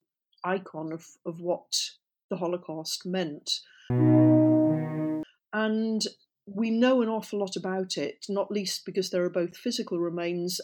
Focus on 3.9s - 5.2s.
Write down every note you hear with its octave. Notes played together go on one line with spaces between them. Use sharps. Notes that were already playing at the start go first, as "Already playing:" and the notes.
Already playing: B2
D#4
D#3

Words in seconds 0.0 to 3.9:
icon of, of what the Holocaust meant.